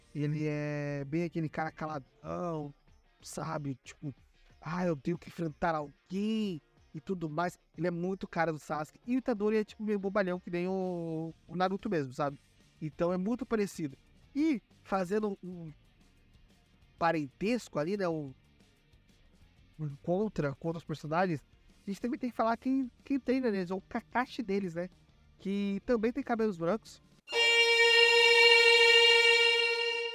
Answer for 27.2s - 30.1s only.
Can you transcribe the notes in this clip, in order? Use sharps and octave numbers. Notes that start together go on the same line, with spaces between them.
A#4 F6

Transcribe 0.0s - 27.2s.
ele é bem aquele cara caladão, sabe? Tipo, ah, eu tenho que enfrentar alguém e tudo mais. Ele é muito cara do Sasuke. E o Itadori é tipo meio bobalhão, que nem o, o Naruto mesmo, sabe? Então é muito parecido. E fazendo um parentesco ali, né? Um, um contra, os personagens, a gente também tem que falar quem, quem treina neles, ou o Kakashi deles, né? Que também tem cabelos brancos.